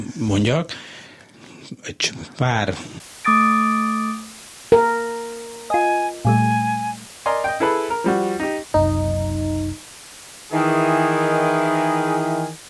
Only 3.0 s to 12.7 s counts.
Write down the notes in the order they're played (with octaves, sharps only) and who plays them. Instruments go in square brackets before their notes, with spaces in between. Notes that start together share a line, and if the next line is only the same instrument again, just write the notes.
[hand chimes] A3 D6 D#6 A6 D7
[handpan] A#4
[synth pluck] F4 D#5 [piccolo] G#5
[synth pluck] A#2 G3 A3 [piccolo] G#5
[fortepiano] A#4 D5 D#5 G#5 C6
D#5 G5
E4 G#4 A4 B4 B5
A#4
F3 G3 F#4
D#4 G4
[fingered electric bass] F#1 C2 F#2 [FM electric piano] D#4
[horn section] D#3 E3 G#4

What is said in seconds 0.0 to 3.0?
mondjak, egy pár,